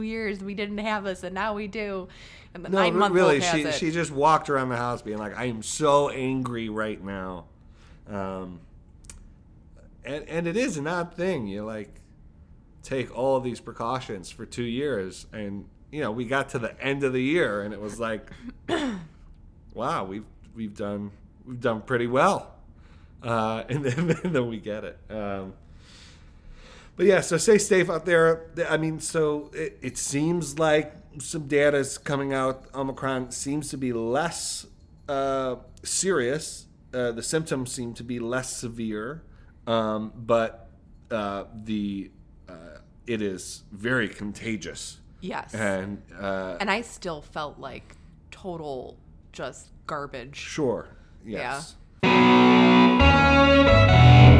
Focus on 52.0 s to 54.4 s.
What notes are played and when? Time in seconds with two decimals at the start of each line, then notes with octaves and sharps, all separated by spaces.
52.04 F#3 B3
53.00 D#2 C#4
53.68 G#1 B3 E5
53.89 E2 G2 B2 F#5
54.20 D#1